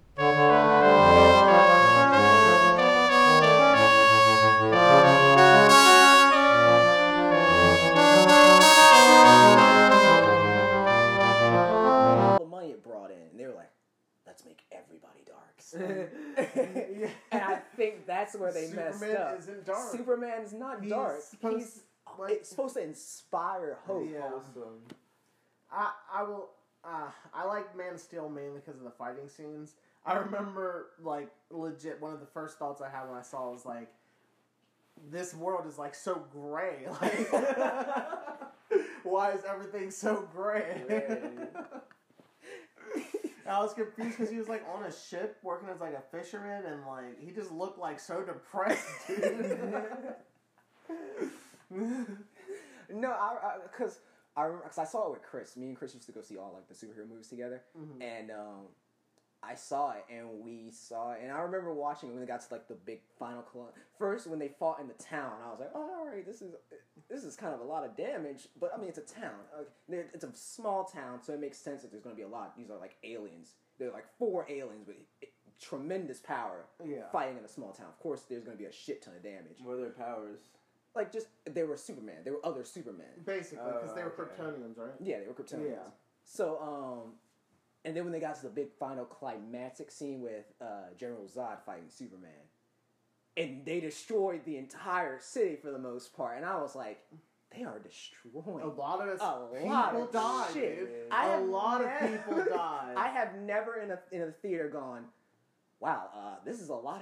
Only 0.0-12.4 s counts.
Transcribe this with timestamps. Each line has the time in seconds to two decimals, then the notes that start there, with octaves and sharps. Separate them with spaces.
0.18 D3 C#5
0.34 D3
0.50 A3 B4
0.67 D3
0.82 G3 C5
0.99 F2
1.15 G3
1.32 G3
1.48 F3 C#5
1.64 F3
1.80 A#2
1.96 C#4
2.13 G#2 C#5
2.28 A3
2.44 F3
2.61 F3
2.77 B3 D5
2.93 B3
3.10 B3 C#5
3.25 D#3
3.42 A3 D5
3.58 C#4
3.74 A2 C#5
3.90 A2
4.07 A2
4.23 A2
4.39 A2
4.55 A2
4.72 F3 D5
4.88 C#3
5.04 C#3 C#5
5.20 C#3
5.36 F#4 C#5
5.52 G#3
5.68 C#4 C#5
5.85 F#4
6.00 C#4
6.17 C#4
6.33 C#4 D5
6.49 A#2
6.66 F3
6.82 F3
6.98 D4
7.14 F3
7.30 E3 C#5
7.47 F2
7.63 E3
7.79 E3
7.95 D4 C#5
8.11 F#3
8.27 D4 C#5
8.43 F#3
8.60 D#4 C#5
8.76 D#4
8.92 B3 C5
9.08 D#4
9.24 B2 C#5
9.41 G#3
9.57 C4 C5
9.74 G#3
9.89 G3 C5
10.05 E3
10.21 G#2 C5
10.38 G#2
10.54 G3
10.70 G3
10.86 A#2 D5
11.03 G3
11.19 A#2 D5
11.35 A#2
11.51 F3
11.68 A3
11.83 C4
12.00 A#2
12.16 G3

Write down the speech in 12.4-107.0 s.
the money it brought in, and they were like, let's make everybody dark. Yeah. and I think that's where they messed Superman up. isn't dark. Superman is not He's dark. supposed- He's like- it's supposed to inspire hope. Yeah. Wholesome. I I will. Uh, I like Man of Steel mainly because of the fighting scenes. I remember like legit one of the first thoughts I had when I saw it was like, this world is like so gray. Like, why is everything so gray? I was confused because he was like on a ship working as like a fisherman and like he just looked like so depressed, dude. No, I because I remember because I saw it with Chris. Me and Chris used to go see all like the superhero movies together, Mm-hmm. and um, I saw it and we saw it, and I remember watching it when they got to like the big final cl- first when they fought in the town. I was like, oh, all right, this is this is kind of a lot of damage, but I mean it's a town. Like, it's a small town, so it makes sense that there's going to be a lot. These are like aliens. They're like four aliens with tremendous power Yeah. fighting in a small town. Of course, there's going to be a shit ton of damage. What are their powers? Like just they were Superman. They were other Supermen. Basically, because they were Oh, okay. Kryptonians, right? Yeah, they were Kryptonians. Yeah. So, um, and then when they got to the big final climactic scene with uh, General Zod fighting Superman, and they destroyed the entire city for the most part, and I was like, they are destroying A lot of us, a people lot of died, shit. dude. I A have lot of people died. I have never in a in a theater gone. Wow, uh, this is a lot